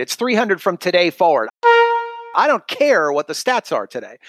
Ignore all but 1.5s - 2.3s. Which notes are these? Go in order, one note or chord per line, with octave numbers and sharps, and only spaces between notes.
A#4